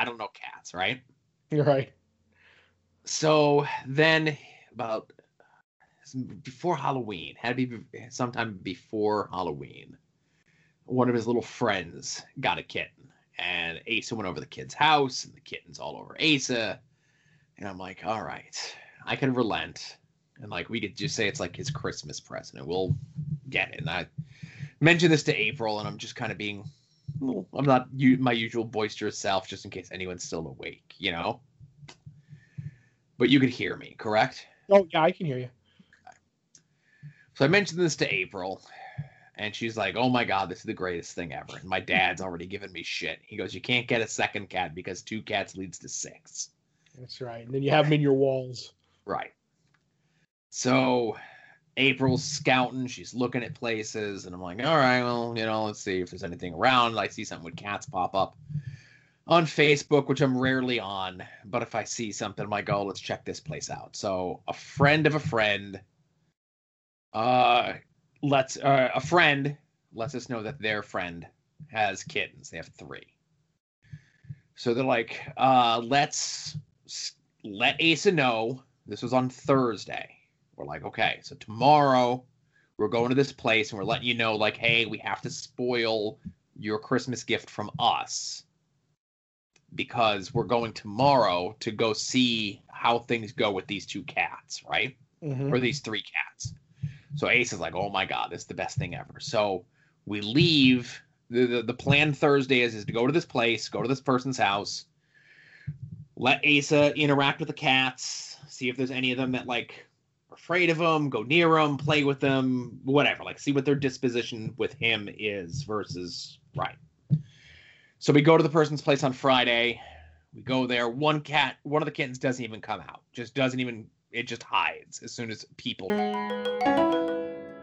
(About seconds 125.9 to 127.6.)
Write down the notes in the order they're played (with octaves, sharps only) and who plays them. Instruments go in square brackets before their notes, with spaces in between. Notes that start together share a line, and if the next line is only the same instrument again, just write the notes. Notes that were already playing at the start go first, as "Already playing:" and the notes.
Already playing: [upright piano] G#3
[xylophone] F#5
B5
B4
B4
[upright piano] C#4 [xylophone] F#5
[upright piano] E4 [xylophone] B5
[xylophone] B4
B4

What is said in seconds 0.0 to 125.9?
don't know cats, right? You're right. So then, about before Halloween, had to be sometime before Halloween. One of his little friends got a kitten, And Asa went over the kid's house, and the kitten's all over Asa. And I'm like, all right, I can relent. And like, we could just say it's like his Christmas present, and we'll get it. And I mentioned this to April, and I'm just kind of being, well, I'm not u- my usual boisterous self, just in case anyone's still awake, you know? But you could hear me, correct? Oh, yeah, I can hear you. So I mentioned this to April, and she's like, "Oh my god, this is the greatest thing ever." And my dad's already given me shit. He goes, "You can't get a second cat because two cats leads to six. That's right. And then you have them in your walls. Right. So April's scouting. She's looking at places, and I'm like, "All right, well, you know, let's see if there's anything around." I see something with cats pop up on Facebook, which I'm rarely on. But if I see something, I'm like, "Oh, let's check this place out." So a friend of a friend uh lets uh, a friend lets us know that their friend has kittens. They have three. So they're like, uh, let's let Asa know. This was on Thursday. We're like, okay, so tomorrow we're going to this place and we're letting you know, like, hey, we have to spoil your Christmas gift from us because we're going tomorrow to go see how things go with these two cats, right? Mhm. or these three cats. So Ace is like, "Oh my god, this is the best thing ever." So we leave. the The, the plan Thursday is is to go to this place, go to this person's house, let Asa interact with the cats, see if there's any of them that like afraid of them, go near them, play with them, whatever. Like see what their disposition with him is versus right. So we go to the person's place on Friday. We go there. One cat, one of the kittens doesn't even come out. Just doesn't even. It just hides as soon as people